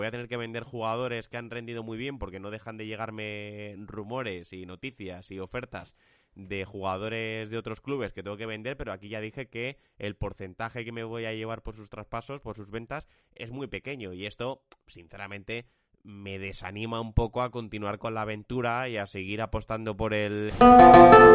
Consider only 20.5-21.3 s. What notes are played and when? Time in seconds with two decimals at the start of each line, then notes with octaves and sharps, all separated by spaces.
20.61 B3
20.79 F3
20.94 F3
21.12 A4